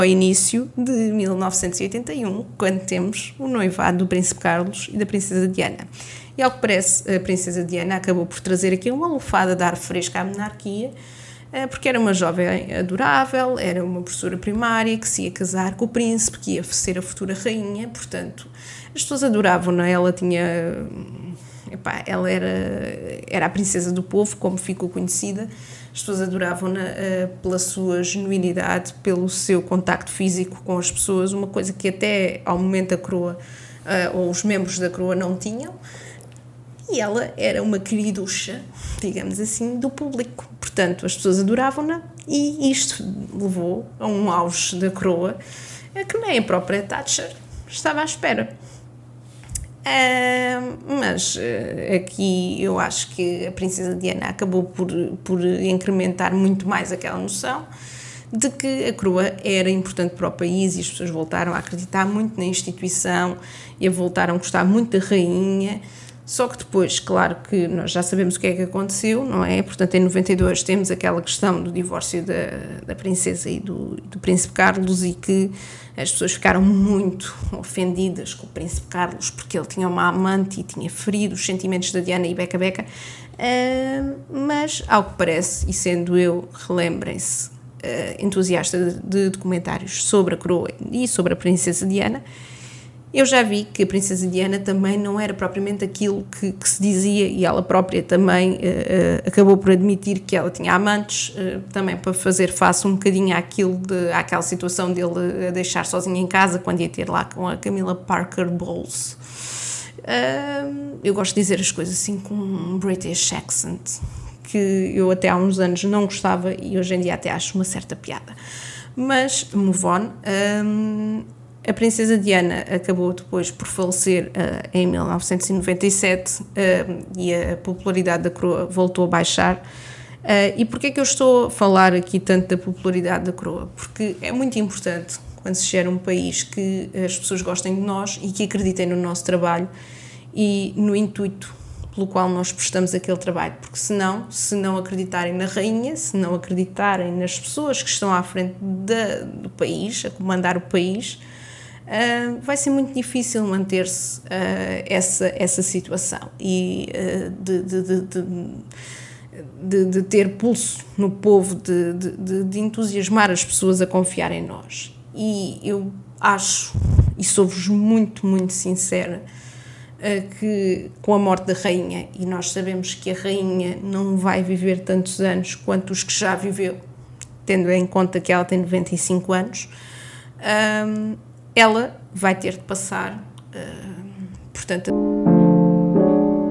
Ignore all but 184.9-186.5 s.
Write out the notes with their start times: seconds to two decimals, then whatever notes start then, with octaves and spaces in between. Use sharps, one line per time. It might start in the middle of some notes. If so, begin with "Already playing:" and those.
Already playing: G#3 D4 F4
185.25 D3 F3 A3
185.95 G#3 D4 F#4 C#5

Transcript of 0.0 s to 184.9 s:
início de 1981, quando temos o noivado do Príncipe Carlos e da Princesa Diana. E ao que parece, a Princesa Diana acabou por trazer aqui uma lufada de ar fresco à monarquia, eh, porque era uma jovem adorável, era uma professora primária que se ia casar com o príncipe, que ia ser a futura rainha, portanto, as pessoas adoravam-na, ela tinha... Epá, ela era, era a princesa do povo, como ficou conhecida, as pessoas adoravam-na uh, pela sua genuinidade, pelo seu contacto físico com as pessoas, uma coisa que até ao momento a coroa, uh, ou os membros da coroa não tinham. E ela era uma queriducha, digamos assim, do público. Portanto, as pessoas adoravam-na e isto levou a um auge da coroa que nem a própria Thatcher estava à espera. Uh, mas uh, aqui eu acho que a Princesa Diana acabou por, por incrementar muito mais aquela noção de que a coroa era importante para o país e as pessoas voltaram a acreditar muito na instituição e voltaram a gostar muito da rainha. Só que depois, claro que nós já sabemos o que é que aconteceu, não é? Portanto, em 92 temos aquela questão do divórcio da, da princesa e do, do príncipe Carlos e que as pessoas ficaram muito ofendidas com o príncipe Carlos porque ele tinha uma amante e tinha ferido os sentimentos da Diana e Beca Beca. Uh, mas, ao que parece, e sendo eu, relembrem-se, entusiasta de, de documentários sobre a coroa e sobre a princesa Diana, eu já vi que a princesa Diana também não era propriamente aquilo que, que se dizia e ela própria também uh, uh, acabou por admitir que ela tinha amantes, uh, também para fazer face um bocadinho àquilo de, àquela situação dele a deixar sozinho em casa quando ia ter lá com a Camila Parker Bowles. eu gosto de dizer as coisas assim com um British accent, que eu até há uns anos não gostava e hoje em dia até acho uma certa piada. Mas, move on. Um, a princesa Diana acabou depois por falecer uh, em 1997 uh, e a popularidade da coroa voltou a baixar. Uh, e porquê é que eu estou a falar aqui tanto da popularidade da coroa? Porque é muito importante quando se gera um país que as pessoas gostem de nós e que acreditem no nosso trabalho e no intuito pelo qual nós prestamos aquele trabalho, porque senão, se não acreditarem na rainha, se não acreditarem nas pessoas que estão à frente da, do país, a comandar o país, uh, vai ser muito difícil manter-se uh, essa, essa situação e uh, de, de, de, de, ter pulso no povo, de, entusiasmar as pessoas a confiar em nós. E eu acho, e sou-vos muito, muito sincera, que com a morte da rainha, e nós sabemos que a rainha não vai viver tantos anos quanto os que já viveu, tendo em conta que ela tem 95 anos, ela vai ter de passar, uh, portanto,